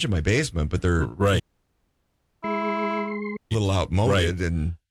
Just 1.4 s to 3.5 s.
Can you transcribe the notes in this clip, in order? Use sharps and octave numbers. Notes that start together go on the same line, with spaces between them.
G#3 E4 C6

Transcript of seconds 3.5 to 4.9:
a little outmoded Right. and